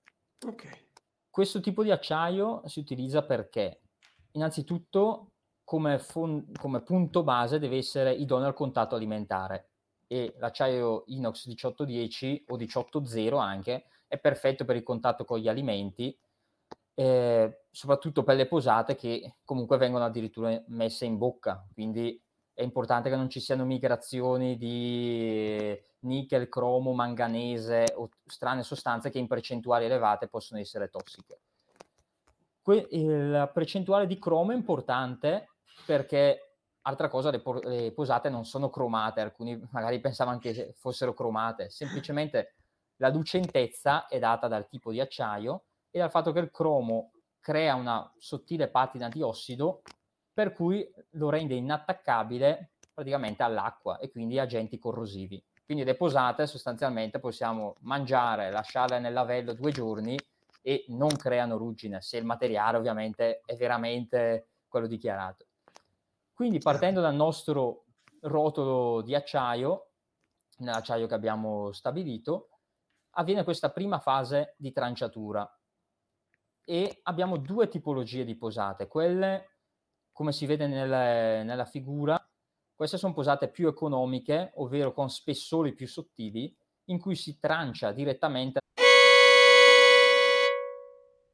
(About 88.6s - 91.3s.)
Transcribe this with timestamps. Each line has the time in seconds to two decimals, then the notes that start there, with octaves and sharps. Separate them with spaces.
88.79 B4 C#5